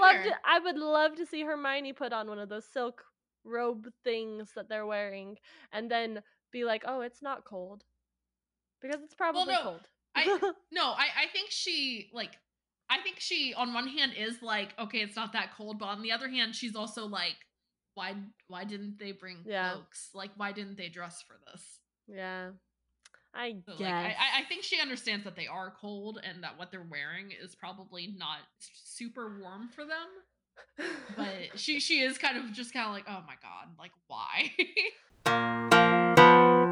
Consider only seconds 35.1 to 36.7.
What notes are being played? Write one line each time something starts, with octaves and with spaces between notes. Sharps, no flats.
A#2 A#3
F3 A#3
F3 B3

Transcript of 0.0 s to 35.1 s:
love to. I would love to see Hermione put on one of those silk robe things that they're wearing, and then be like, "Oh, it's not cold," because it's probably no, cold. I no, I I think she like I think she on one hand is like okay, it's not that cold, but on the other hand, she's also like why why didn't they bring Yeah. cloaks? Like why didn't they dress for this? yeah, I So, guess. like I, I- I think she understands that they are cold and that what they're wearing is probably not super warm for them. But she she is kind of just kind of like, oh my god, like why?